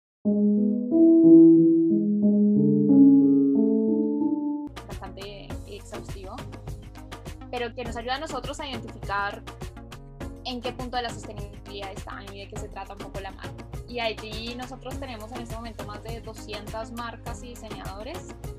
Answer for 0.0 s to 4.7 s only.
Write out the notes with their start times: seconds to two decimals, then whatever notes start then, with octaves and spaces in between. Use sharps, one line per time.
0.25 G#3
0.57 B3
0.91 E4
1.23 E3
1.56 E3
1.90 G#3
2.22 G#3
2.56 D3
2.89 C#4
3.21 G#4
3.55 A3
3.88 D4
4.20 D4